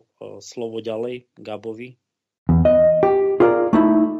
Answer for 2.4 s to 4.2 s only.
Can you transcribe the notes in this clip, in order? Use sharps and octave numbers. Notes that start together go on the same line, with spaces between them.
E2
D#5
G4
F4 G#4 A#4 D5
A3 D#4 E4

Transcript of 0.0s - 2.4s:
uh, slovo ďalej Gabovi.